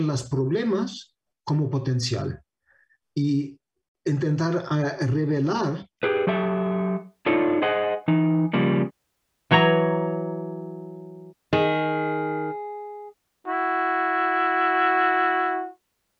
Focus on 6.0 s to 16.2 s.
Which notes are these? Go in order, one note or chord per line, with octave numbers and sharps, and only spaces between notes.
G4 G#4 B4
F#3 G4 A4 E5
D4 D#4 F4 A4 C#5
G#4 C5 D#5 F#5
E3 D#4
C#3 F3 G3 A#3
E3 F#3 C#5 A#5
D#3 G#4
E4 F#4